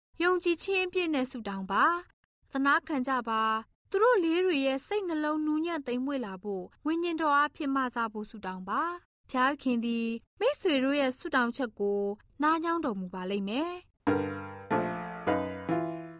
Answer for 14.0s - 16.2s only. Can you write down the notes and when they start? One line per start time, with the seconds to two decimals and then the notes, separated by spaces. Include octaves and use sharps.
14.07 G2 D3 A#4
14.71 A#1 F3 A3
15.27 F#2 D#4 B4 F5
15.69 E3 F4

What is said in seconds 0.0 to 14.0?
ယုံကြည်ခြင်းအပြည့်နဲ့ဆုတောင်းပါ။သနာခံကြပါသူတို့လေးတွေရဲ့စိတ်နှလုံးနူးညံ့သိမ်မွေ့လာဖို့ဝိညာဉ်တော်အားဖြင့်မဆဖို့ဆုတောင်းပါ။ဖျားခင်သည်မိษွေတို့ရဲ့ဆုတောင်းချက်ကိုနားညောင်းတော်မူပါလိမ့်မယ်။